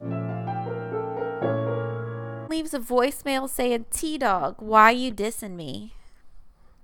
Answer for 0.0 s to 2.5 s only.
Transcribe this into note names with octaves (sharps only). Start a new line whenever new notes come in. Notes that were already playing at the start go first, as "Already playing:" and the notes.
Already playing: A#2 F3 A3 C#4 D5
E5
F5
G5
A#4
A4
A#4
A#2 A3 C#4 E4 C#5
A#4